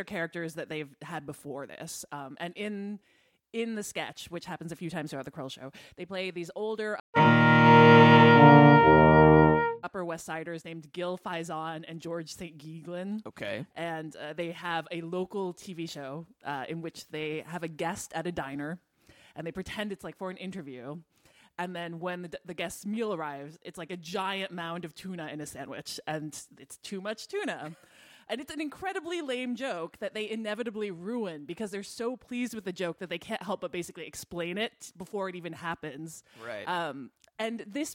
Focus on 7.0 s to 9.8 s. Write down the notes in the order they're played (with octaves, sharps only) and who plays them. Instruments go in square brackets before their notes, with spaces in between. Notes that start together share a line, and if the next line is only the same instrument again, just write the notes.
[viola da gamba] A#2 D#3 [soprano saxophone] A#4
[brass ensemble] D3 A#3
D#2 A#3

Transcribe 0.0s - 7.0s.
characters that they've had before this, um, and in in the sketch, which happens a few times throughout the Kroll show, they play these older